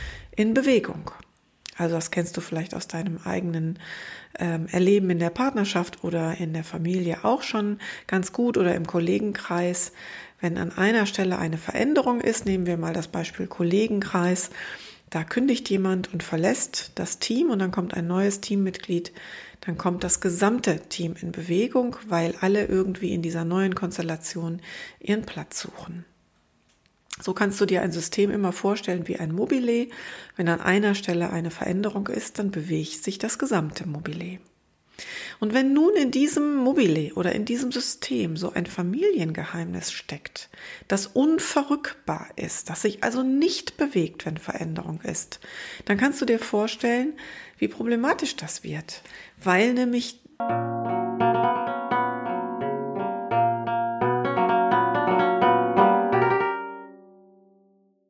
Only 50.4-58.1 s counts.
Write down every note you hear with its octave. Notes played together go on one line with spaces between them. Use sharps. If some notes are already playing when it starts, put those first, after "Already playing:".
Already playing: A#3 C#4
A#2
F#3 A#3
B2 A#3
A#3
B3
A#3
C#4
A#2 B3
F#3 A#3
C#3
G3 A#3
A#2 A#3
A#3
B2 B3
C#4
F#3 A#3
A#3
A#2 B3
D4
F#3 A#3
C#4
A#2 B3
G3 A#3 B3
B2 G4
A#4
G4
A#4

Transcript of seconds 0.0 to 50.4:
in Bewegung. Also das kennst du vielleicht aus deinem eigenen ähm, Erleben in der Partnerschaft oder in der Familie auch schon ganz gut oder im Kollegenkreis. Wenn an einer Stelle eine Veränderung ist, nehmen wir mal das Beispiel Kollegenkreis, da kündigt jemand und verlässt das Team und dann kommt ein neues Teammitglied, dann kommt das gesamte Team in Bewegung, weil alle irgendwie in dieser neuen Konstellation ihren Platz suchen. So kannst du dir ein System immer vorstellen wie ein Mobile. Wenn an einer Stelle eine Veränderung ist, dann bewegt sich das gesamte Mobile. Und wenn nun in diesem Mobile oder in diesem System so ein Familiengeheimnis steckt, das unverrückbar ist, das sich also nicht bewegt, wenn Veränderung ist, dann kannst du dir vorstellen, wie problematisch das wird, weil nämlich